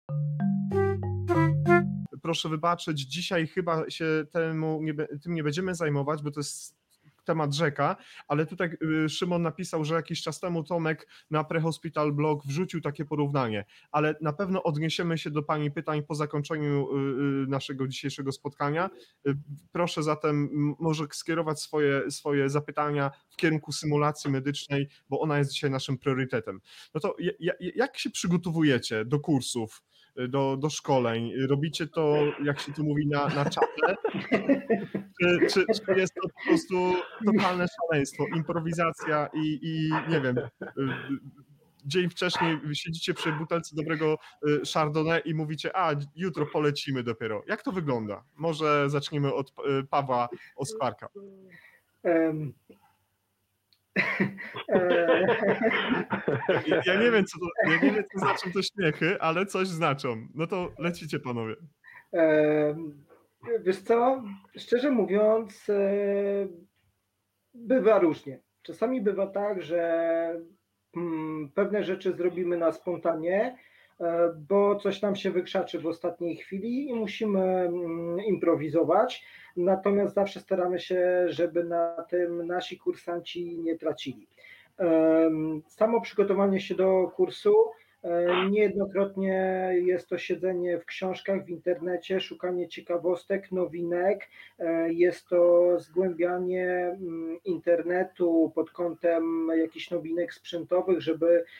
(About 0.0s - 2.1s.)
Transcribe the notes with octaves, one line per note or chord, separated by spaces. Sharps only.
D3
G3
G2 G4
G2
F4
D3 E4
G3 F4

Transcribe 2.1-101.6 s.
proszę wybaczyć, dzisiaj chyba się temu nie, tym nie będziemy zajmować, bo to jest temat rzeka, ale tutaj y, Szymon napisał, że jakiś czas temu Tomek na Prehospital Blog wrzucił takie porównanie, ale na pewno odniesiemy się do Pani pytań po zakończeniu y, y, naszego dzisiejszego spotkania. Proszę zatem może skierować swoje, swoje zapytania w kierunku symulacji medycznej, bo ona jest dzisiaj naszym priorytetem. No to jak się przygotowujecie do kursów? Do, do szkoleń? Robicie to, jak się tu mówi, na, na czapę? Czy, czy, czy, jest to po prostu totalne szaleństwo, improwizacja i, i nie wiem, dzień wcześniej siedzicie przy butelce dobrego y, Chardonnay i mówicie, a jutro polecimy dopiero. Jak to wygląda? Może zacznijmy od y, Pawła Oskwarka. Ja nie wiem, co to, ja nie wiem, co znaczą te śmiechy, ale coś znaczą. No to lecicie, panowie. Wiesz co, szczerze mówiąc, e, bywa różnie. Czasami bywa tak, że mm, pewne rzeczy zrobimy na spontanie, bo coś nam się wykrzaczy w ostatniej chwili i musimy mm, improwizować. Natomiast zawsze staramy się, żeby na tym nasi kursanci nie tracili. Samo przygotowanie się do kursu E, niejednokrotnie jest to siedzenie w książkach, w internecie, szukanie ciekawostek, nowinek, e, jest to zgłębianie mm, internetu pod kątem jakichś nowinek sprzętowych, żeby